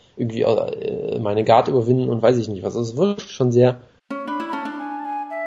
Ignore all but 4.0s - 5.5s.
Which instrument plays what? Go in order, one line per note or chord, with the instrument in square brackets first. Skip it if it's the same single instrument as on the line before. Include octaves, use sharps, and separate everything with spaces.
[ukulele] C#4
[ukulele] D4 [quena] B5
[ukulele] E4
[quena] B5
[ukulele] C#4 [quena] A5
[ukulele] D4
[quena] G#5
A5
G#5
E5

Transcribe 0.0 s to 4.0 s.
irgendwie äh, meine Guard überwinden und weiß ich nicht was. Also es wird schon sehr,